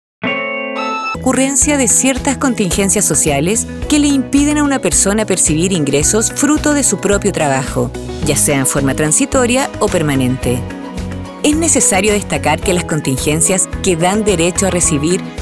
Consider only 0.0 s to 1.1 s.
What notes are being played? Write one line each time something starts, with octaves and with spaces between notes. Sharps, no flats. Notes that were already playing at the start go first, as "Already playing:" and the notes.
A3 C4 C#5
A5 E6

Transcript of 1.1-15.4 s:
ocurrencia de ciertas contingencias sociales que le impiden a una persona percibir ingresos fruto de su propio trabajo, ya sea en forma transitoria o permanente. Es necesario destacar que las contingencias que dan derecho a recibir